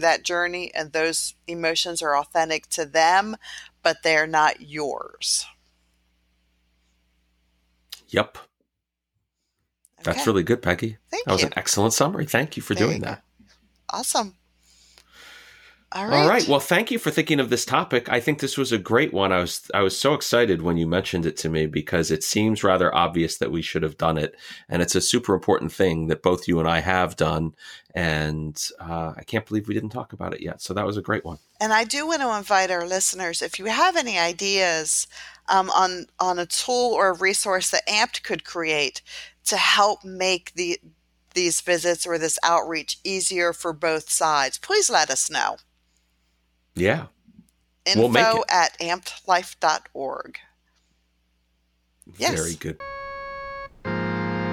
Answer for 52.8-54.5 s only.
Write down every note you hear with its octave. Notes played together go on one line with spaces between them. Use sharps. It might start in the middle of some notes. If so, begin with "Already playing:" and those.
Already playing: C#5
G#2 F3 A#3 C5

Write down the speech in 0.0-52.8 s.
that journey and those emotions are authentic to them but they're not yours Yep. That's really good, Peggy. Thank that was you. an excellent summary. Thank you for There doing you that. Awesome all right All right. Well, thank you for thinking of this topic. I think this was a great one. I was I was so excited when you mentioned it to me because it seems rather obvious that we should have done it, and it's a super important thing that both you and I have done. And uh, I can't believe we didn't talk about it yet. So that was a great one. And I do want to invite our listeners, if you have any ideas um, on on a tool or a resource that AMPT could create to help make the these visits or this outreach easier for both sides, please let us know. Yeah. Info We'll make it. at ampedlife.org. Yes. Very good,